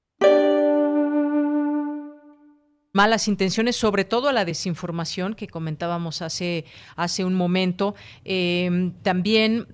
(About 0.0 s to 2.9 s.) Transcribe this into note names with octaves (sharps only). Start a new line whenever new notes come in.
D4 G4 D5